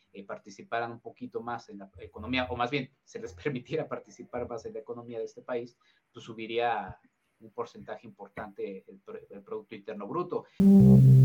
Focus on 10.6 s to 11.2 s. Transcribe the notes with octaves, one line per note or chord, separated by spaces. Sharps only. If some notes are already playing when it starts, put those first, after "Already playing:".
Already playing: G3
C3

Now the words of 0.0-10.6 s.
participaran un poquito más en la economía, o más bien se les permitiera participar más en la economía de este país, pues subiría un porcentaje importante el, Producto Interno Bruto.